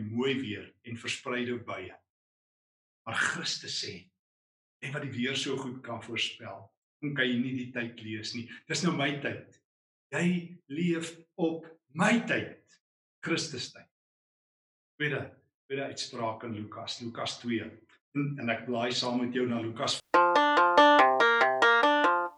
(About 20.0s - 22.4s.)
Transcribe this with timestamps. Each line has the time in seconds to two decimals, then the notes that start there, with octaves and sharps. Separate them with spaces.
20.14 F3
20.35 D4
20.57 F3
20.77 D4
20.99 C3
21.20 A#3
21.41 C3
21.62 A#3
21.83 D4
22.04 F3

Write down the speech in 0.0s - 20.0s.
mooi weer en verspreide buie. Maar Christus sê, en wat die weer so goed kan voorspel, hoe kan jy nie die tyd lees nie? Dis nou my tyd. Jy leef op my tyd. Christus tyd. Tweede, tweede uitspraak in Lukas, Lukas 2. En, en ek blaai saam met jou na Lukas